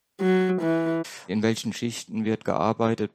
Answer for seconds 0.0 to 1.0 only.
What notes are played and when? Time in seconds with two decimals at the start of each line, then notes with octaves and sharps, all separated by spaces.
0.20 F#3
0.61 E3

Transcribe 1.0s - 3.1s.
in welchen Schichten wird gearbeitet.